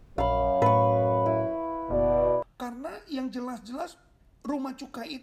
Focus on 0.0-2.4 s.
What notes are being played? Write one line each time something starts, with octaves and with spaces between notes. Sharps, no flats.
A#1 F#2 C#5 F5 B5
A2 B4 C#6
E4
F#1 B2 D5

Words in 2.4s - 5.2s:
Karena yang jelas-jelas rumah cukai